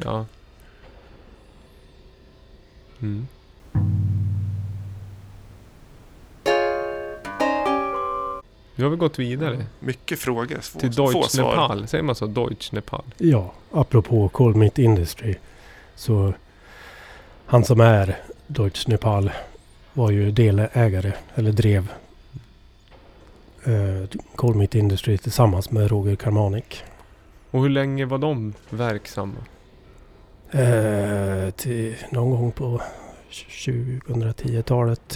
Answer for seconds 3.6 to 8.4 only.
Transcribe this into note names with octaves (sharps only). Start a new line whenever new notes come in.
G2 A#2 D#3
F4 G#4 C#5 D#5 G6
G2
C#4 D#4 C5 D5 G#5
C#4 G4 D6
B4 C6 D6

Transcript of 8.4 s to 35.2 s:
Nu har vi gått vidare Mycket frågor, få, till Deutsch. Nepal. Säger man så? Deutsch Nepal? Ja, apropå Cold Meat Industry. Så han som är Deutsch Nepal var ju delägare, eller drev eh, Meat Industry tillsammans med Roger Karmanik. Och hur länge var de verksamma? Eh, till någon gång på 2010-talet.